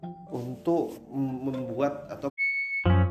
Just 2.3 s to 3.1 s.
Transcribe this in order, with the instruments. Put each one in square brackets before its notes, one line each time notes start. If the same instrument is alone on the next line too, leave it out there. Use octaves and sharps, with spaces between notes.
[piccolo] C#7
[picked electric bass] F#2 [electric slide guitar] F3 C#4